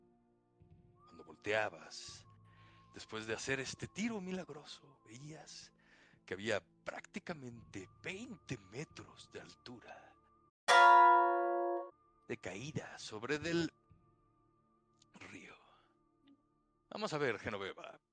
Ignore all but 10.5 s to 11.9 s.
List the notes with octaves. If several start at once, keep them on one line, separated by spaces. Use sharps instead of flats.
F4 B4 C#5 A#5